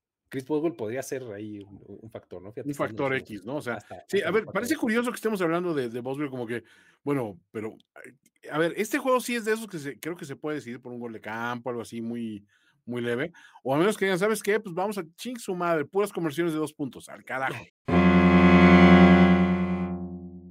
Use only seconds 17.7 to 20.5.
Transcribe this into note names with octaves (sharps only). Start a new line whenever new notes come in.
F2 F#3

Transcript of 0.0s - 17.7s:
Chris Boswell podría ser ahí un, factor, ¿no? un factor X, ¿no? O sea, sí, a ver, parece curioso que estemos hablando de, de Boswell como que, bueno, pero, a ver, este juego sí es de esos que se, creo que se puede decidir por un gol de campo, algo así muy, muy leve, o a menos que digan, ¿sabes qué? Pues vamos a ching su madre, puras conversiones de dos puntos, al carajo.